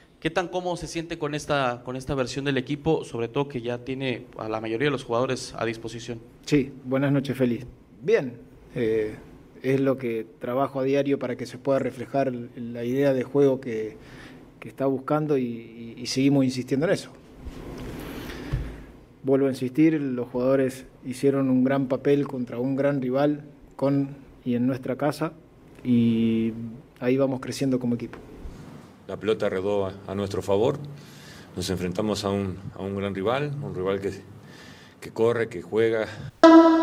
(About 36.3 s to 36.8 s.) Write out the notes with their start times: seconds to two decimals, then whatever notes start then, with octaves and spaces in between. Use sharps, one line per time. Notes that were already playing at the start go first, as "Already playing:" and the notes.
36.43 E4